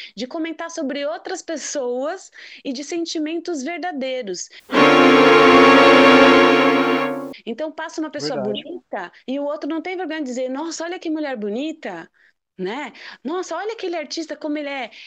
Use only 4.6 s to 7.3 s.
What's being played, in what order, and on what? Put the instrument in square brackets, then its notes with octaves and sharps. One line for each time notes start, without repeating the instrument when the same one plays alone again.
[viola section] D3 C4 C#4 F4 A#4 C#5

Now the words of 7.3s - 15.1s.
Então passa uma pessoa Verdade. bonita e o outro não tem vergonha de dizer: "Nossa, olha que mulher bonita" né? Nossa, olha aquele artista como ele é